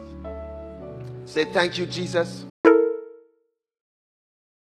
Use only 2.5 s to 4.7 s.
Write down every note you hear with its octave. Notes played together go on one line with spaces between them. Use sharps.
E4 A4 A#4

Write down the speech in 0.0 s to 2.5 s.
Say thank you, Jesus,